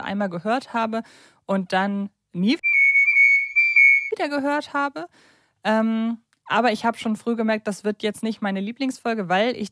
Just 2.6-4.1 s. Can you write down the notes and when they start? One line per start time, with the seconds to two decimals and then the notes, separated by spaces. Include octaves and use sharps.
2.64 D7
2.73 C#7
2.94 C#7
3.06 D7
3.14 C#7
3.56 D7
3.76 C#7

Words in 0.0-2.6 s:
einmal gehört habe und dann nie